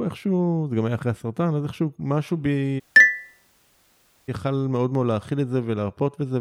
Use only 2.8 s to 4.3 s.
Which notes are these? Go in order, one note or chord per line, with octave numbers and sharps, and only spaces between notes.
A6 B6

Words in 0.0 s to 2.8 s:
איכשהו זה גם היה אחרי הסרטן אז איכשהו משהו בי